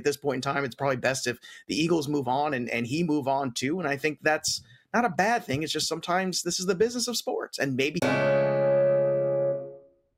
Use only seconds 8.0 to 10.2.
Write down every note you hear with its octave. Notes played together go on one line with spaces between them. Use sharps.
C#3 F3 G#3 A3 C#4 D4